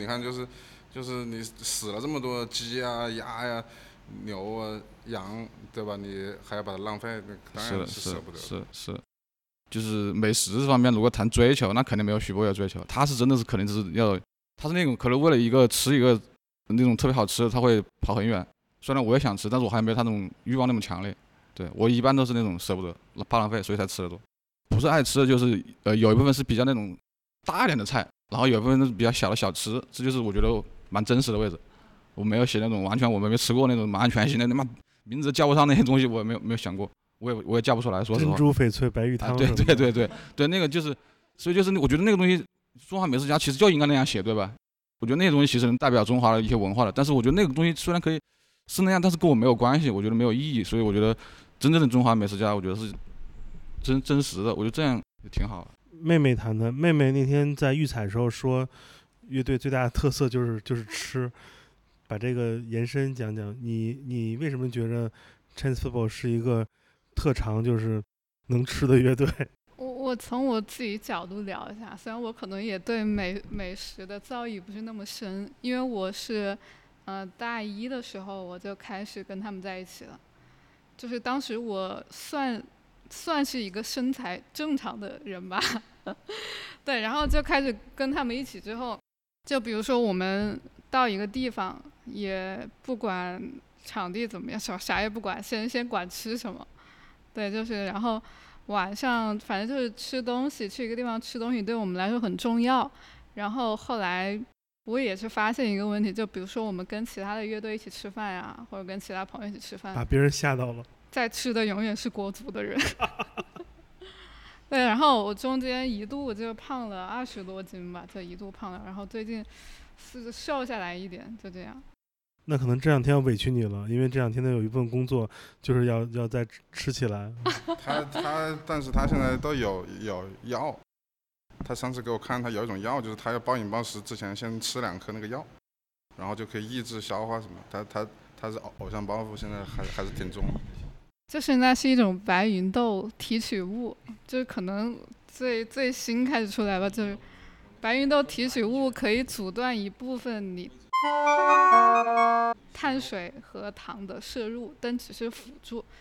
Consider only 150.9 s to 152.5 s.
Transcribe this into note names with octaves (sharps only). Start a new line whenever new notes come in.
C6
D4 B5
D6
F#4
D#6
A#3 C#6
D#6
A#3
C#6